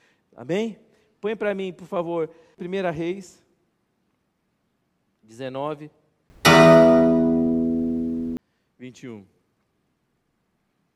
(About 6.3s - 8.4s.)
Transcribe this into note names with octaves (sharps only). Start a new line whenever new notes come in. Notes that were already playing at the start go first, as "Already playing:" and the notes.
E2 G3 B3 B4 A#5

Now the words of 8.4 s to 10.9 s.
21.